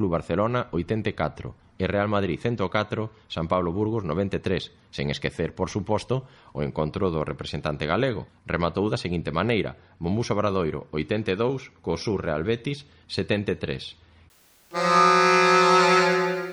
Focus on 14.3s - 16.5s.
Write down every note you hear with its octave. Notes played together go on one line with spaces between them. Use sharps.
F3 F#3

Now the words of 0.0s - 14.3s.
Club Barcelona 84 e Real Madrid 104, San Pablo Burgos 93, sen esquecer, por suposto, o encontro do representante galego. Rematou da seguinte maneira: Mombus Obradoiro 82, co Sur Real Betis 73.